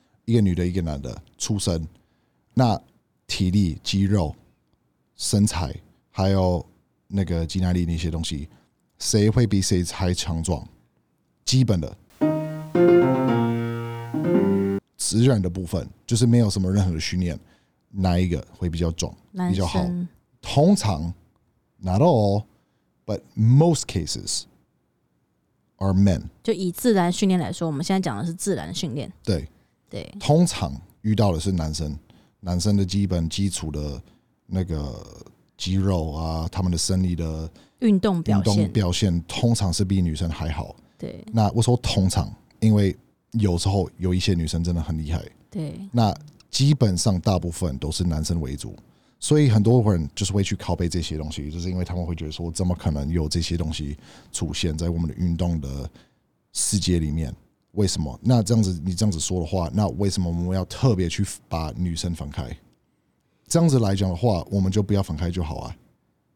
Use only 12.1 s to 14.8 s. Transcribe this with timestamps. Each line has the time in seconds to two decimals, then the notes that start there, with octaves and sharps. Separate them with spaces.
12.21 D#3 D#4
12.75 F3 F4
12.88 F3 F4
13.01 C3 C4
13.14 C3 C4
13.28 A#2 A#3
14.14 D#3
14.24 F3
14.34 G2 G3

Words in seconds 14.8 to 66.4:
自然的部分，就是没有什么任何的训练，哪一个会比较壮？男比较好。通常，not all, but most cases are men。就以自然训练来说，我们现在讲的是自然训练，对，对，通常遇到的是男生，男生的基本基础的那个肌肉啊，他们的生理的运动运动表现，表现，通常是比女生还好。对。那我说通常，因为有时候有一些女生真的很厉害，对。那基本上大部分都是男生为主。所以很多人就是会去拷贝这些东西，就是因为他们会觉得说，怎么可能有这些东西出现在我们的运动的世界里面？为什么？那这样子，你这样子说的话，那为什么我们要特别去把女生分开？这样子来讲的话，我们就不要分开就好啊。